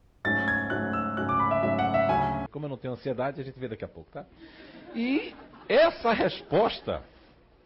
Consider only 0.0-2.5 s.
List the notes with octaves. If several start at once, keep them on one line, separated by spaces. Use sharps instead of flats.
G#2 F#3 A3 C#4 A6
G#6
G#2 F#3 A3 C#4 F#6
E6
G#2 F#3 A3 C#4 F#6
D6
B5
E5
G#2 F#3 A3 C#4 E5
F#5
E5
D2 C#3 F#3 C#4 G#5